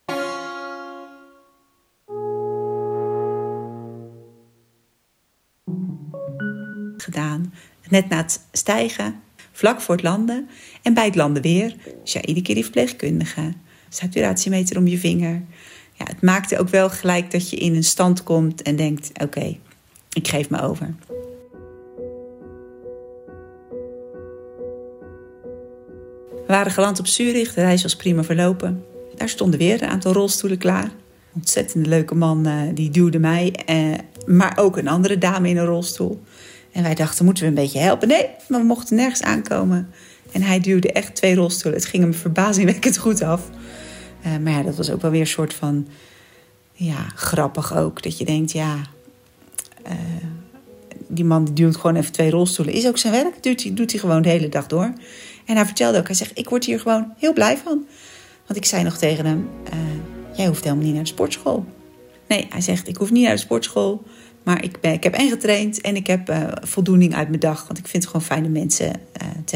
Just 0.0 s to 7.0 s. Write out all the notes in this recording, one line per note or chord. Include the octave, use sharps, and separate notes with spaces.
C#4 F4
A#2 G#4
E3 F#3
D3
C#5
C#3
G#3 F#6
G#3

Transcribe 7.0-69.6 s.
gedaan. Net na het stijgen, vlak voor het landen en bij het landen weer. Dus ja, iedere keer die verpleegkundige. Saturatiemeter om je vinger. Ja, het maakte ook wel gelijk dat je in een stand komt en denkt: oké, ik geef me over. We waren geland op Zurich, de reis was prima verlopen. Daar stonden weer een aantal rolstoelen klaar ontzettend leuke man uh, die duwde mij, uh, maar ook een andere dame in een rolstoel. En wij dachten, moeten we een beetje helpen? Nee, maar we mochten nergens aankomen. En hij duwde echt twee rolstoelen. Het ging hem verbazingwekkend goed af. Uh, maar ja, dat was ook wel weer een soort van... Ja, grappig ook. Dat je denkt, ja... die man die duwt gewoon even twee rolstoelen. Is ook zijn werk. Doet hij, doet hij gewoon de hele dag door. En hij vertelde ook, hij zegt, ik word hier gewoon heel blij van. Want ik zei nog tegen hem jij hoeft helemaal niet naar de sportschool. Nee, hij zegt, ik hoef niet naar de sportschool. Maar ik, ben, ik heb en getraind en ik heb voldoening uit mijn dag. Want ik vind het gewoon fijn om mensen te